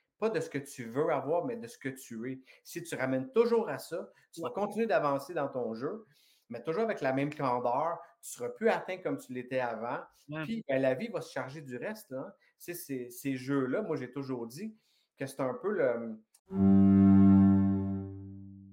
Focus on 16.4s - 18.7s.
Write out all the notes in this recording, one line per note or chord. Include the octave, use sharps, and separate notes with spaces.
G2 G3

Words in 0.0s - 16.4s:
Pas de ce que tu veux avoir, mais de ce que tu es. Si tu ramènes toujours à ça, tu vas continuer d'avancer dans ton jeu mais toujours avec la même candeur. Tu seras plus atteint comme tu l'étais avant. Puis ben, la vie va se charger du reste. Là. Ces, ces jeux-là, moi, j'ai toujours dit que c'est un peu